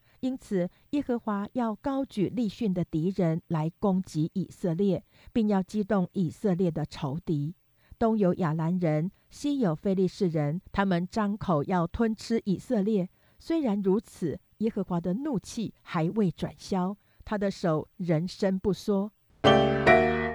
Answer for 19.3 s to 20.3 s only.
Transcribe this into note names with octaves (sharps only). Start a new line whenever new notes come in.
C#2 A3 G4 D5 G7
D#2 A#3 F#4 E5 A#6 D7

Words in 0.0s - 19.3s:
因此，耶和华要高举利逊的敌人来攻击以色列，并要激动以色列的仇敌。东有亚兰人，西有非利士人，他们张口要吞吃以色列。虽然如此，耶和华的怒气还未转消，他的手仍伸不缩。